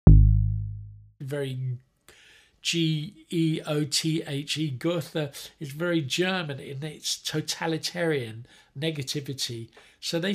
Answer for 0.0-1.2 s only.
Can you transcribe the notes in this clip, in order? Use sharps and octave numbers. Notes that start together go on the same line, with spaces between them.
G#1